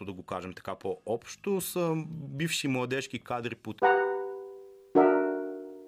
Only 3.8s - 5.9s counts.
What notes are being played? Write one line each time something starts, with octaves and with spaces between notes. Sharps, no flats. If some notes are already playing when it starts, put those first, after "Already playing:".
G4 B4 F#5 A#5
D4 F#4 A#4 E5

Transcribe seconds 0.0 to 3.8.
да го кажем така по-общо, са бивши младежки кадри под